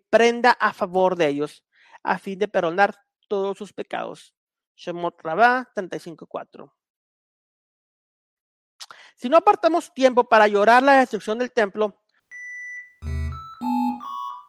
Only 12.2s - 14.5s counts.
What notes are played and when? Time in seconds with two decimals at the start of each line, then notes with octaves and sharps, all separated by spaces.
12.31 B6
13.02 D#2 C3
13.32 E6
13.61 B3 G#5 A5
14.00 B5 C#6 D6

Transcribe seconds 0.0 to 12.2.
prenda a favor de ellos, a fin de perdonar todos sus pecados. Shemot Rabá 35.4. Si no apartamos tiempo para llorar la destrucción del templo,